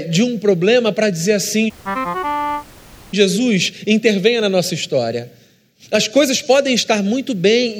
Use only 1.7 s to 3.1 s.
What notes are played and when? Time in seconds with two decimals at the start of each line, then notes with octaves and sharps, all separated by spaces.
1.86 G3
1.96 C4
2.05 F3
2.14 F#4
2.24 D4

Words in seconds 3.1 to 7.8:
Jesus, intervenha na nossa história. As coisas podem estar muito bem